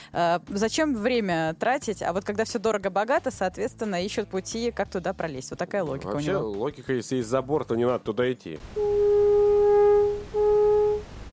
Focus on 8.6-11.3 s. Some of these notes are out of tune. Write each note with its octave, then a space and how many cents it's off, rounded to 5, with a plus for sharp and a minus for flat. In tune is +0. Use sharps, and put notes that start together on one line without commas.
G#4 -15
G#4 +15